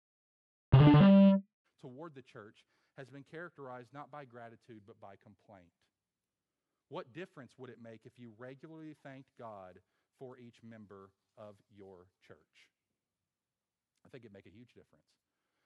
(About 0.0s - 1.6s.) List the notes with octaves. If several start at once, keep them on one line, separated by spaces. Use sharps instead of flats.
C3
D3
D4
D3
G3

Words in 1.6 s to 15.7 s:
toward the church has been characterized not by gratitude but by complaint? What difference would it make if you regularly thanked God for each member of your church? I think it'd make a huge difference.